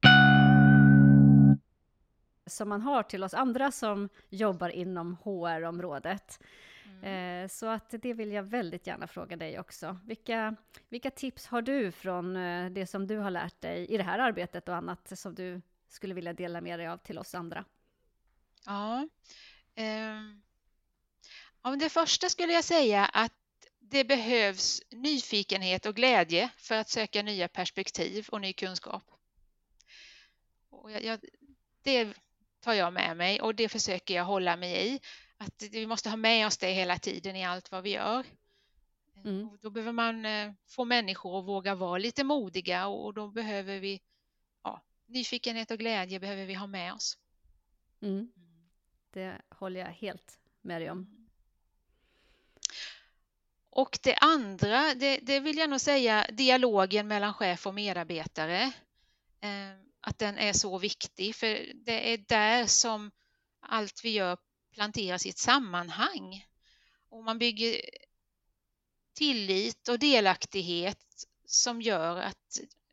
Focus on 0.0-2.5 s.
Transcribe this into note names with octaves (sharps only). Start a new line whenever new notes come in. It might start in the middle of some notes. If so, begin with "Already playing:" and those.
C#2 F#5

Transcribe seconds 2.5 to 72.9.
som man har till oss andra som jobbar inom HR-området. Mm. Så att det vill jag väldigt gärna fråga dig också. Vilka, vilka tips har du från det som du har lärt dig i det här arbetet och annat som du skulle vilja dela med dig av till oss andra? Ja, eh, ja det första skulle jag säga att det behövs nyfikenhet och glädje för att söka nya perspektiv och ny kunskap. Och jag, jag, det tar jag med mig och det försöker jag hålla mig i. Att vi måste ha med oss det hela tiden i allt vad vi gör. Mm. då behöver man eh, få människor att våga vara lite modiga och då behöver vi ja, nyfikenhet och glädje behöver vi ha med oss. Mm. Det håller jag helt med dig om. Och det andra, det, det, vill jag nog säga, dialogen mellan chef och medarbetare. Eh, att den är så viktig, för det är där som allt vi gör planteras i ett sammanhang. Och man bygger tillit och delaktighet som gör att